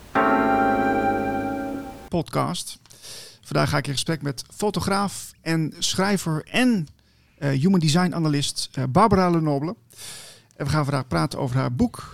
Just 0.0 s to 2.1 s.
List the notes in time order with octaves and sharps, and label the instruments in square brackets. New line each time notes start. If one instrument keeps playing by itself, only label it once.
[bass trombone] G#1 [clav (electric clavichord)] A3 C4 G4 [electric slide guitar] C#4 A#4 [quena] G5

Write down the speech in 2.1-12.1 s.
podcast. Vandaag ga ik in gesprek met fotograaf en schrijver en uh, human design analist uh, Barbara Lenoble. En we gaan vandaag praten over haar boek.